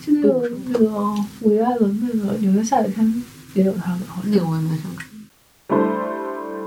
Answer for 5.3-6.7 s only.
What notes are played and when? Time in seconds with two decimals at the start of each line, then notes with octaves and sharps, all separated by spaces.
5.69 G3 A3 D4 E4 C5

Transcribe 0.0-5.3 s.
就那个那个伍迪·艾伦那个《纽约下雨天》也有他的，好像。那个我也蛮想看。